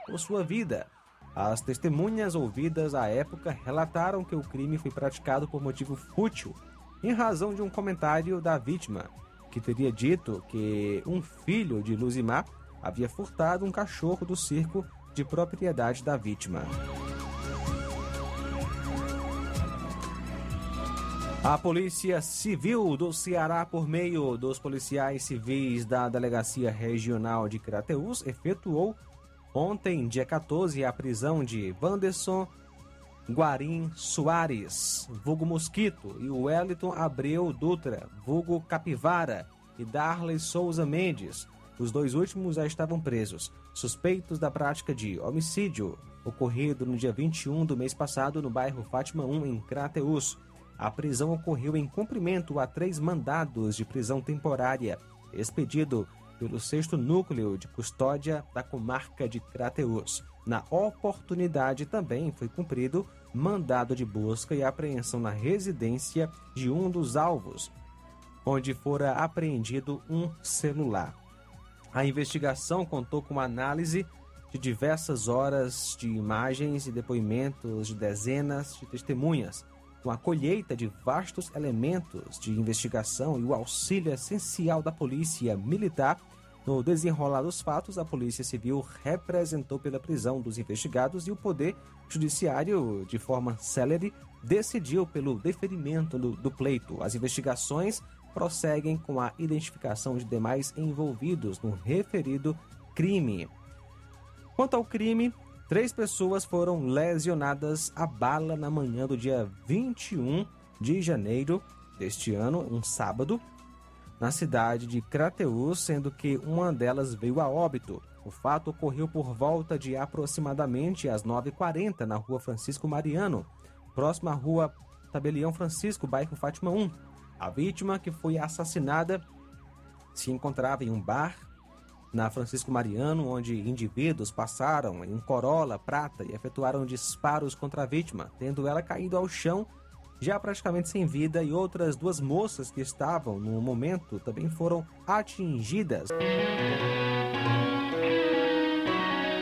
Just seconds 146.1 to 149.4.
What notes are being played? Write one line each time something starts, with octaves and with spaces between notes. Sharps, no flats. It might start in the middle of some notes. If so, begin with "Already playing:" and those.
Already playing: E3
F#3
G#3
B2 B3
C#3 C#4
B2 B3
A#2 C#4
A#2
B2
E3
E4
D#4
C#4
D#4
F#3 E4
D#4
C#4
D#4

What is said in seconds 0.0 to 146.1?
por sua vida. As testemunhas ouvidas à época relataram que o crime foi praticado por motivo fútil em razão de um comentário da vítima, que teria dito que um filho de Luzimar havia furtado um cachorro do circo de propriedade da vítima. A Polícia Civil do Ceará, por meio dos policiais civis da Delegacia Regional de Crateús, efetuou ontem, dia 14, a prisão de Vanderson Guarim Soares, vulgo Mosquito, e Wellington Abreu Dutra, vulgo Capivara, e Darley Souza Mendes. Os dois últimos já estavam presos, suspeitos da prática de homicídio, ocorrido no dia 21 do mês passado no bairro Fátima 1, em Crateus. A prisão ocorreu em cumprimento a três mandados de prisão temporária, expedido pelo sexto núcleo de custódia da comarca de Crateus. Na oportunidade também foi cumprido mandado de busca e apreensão na residência de um dos alvos, onde fora apreendido um celular. A investigação contou com análise de diversas horas de imagens e depoimentos de dezenas de testemunhas, com a colheita de vastos elementos de investigação e o auxílio essencial da Polícia Militar no desenrolar dos fatos, a Polícia Civil representou pela prisão dos investigados e o Poder Judiciário, de forma célere, decidiu pelo deferimento do, do pleito. As investigações prosseguem com a identificação de demais envolvidos no referido crime. Quanto ao crime, três pessoas foram lesionadas a bala na manhã do dia 21 de janeiro deste ano, um sábado, na cidade de Crateus, sendo que uma delas veio a óbito. O fato ocorreu por volta de aproximadamente às 9h40 na rua Francisco Mariano, próxima à rua Tabelião Francisco, bairro Fátima 1. A vítima, que foi assassinada, se encontrava em um bar na Francisco Mariano, onde indivíduos passaram em um Corolla prata e efetuaram disparos contra a vítima, tendo ela caído ao chão já praticamente sem vida, e outras duas moças que estavam no momento também foram atingidas,